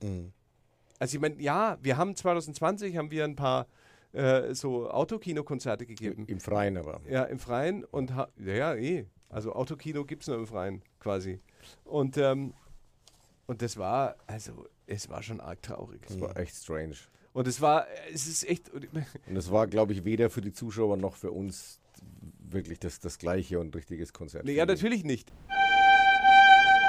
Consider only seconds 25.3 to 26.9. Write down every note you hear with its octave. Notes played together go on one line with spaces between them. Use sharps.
G5
G5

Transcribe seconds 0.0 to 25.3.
Mhm. Also ich meine, ja, wir haben 2020 haben wir ein paar äh, so Autokino-Konzerte gegeben. Im Freien aber. Ja, im Freien und ja, ja, eh. Also Autokino gibt es nur im Freien quasi. Und, ähm, und das war, also es war schon arg traurig. Das war echt strange. Und es war, es ist echt, Und es war, glaube ich, weder für die Zuschauer noch für uns wirklich das, das gleiche und richtiges Konzert. Nee, ja, natürlich nicht.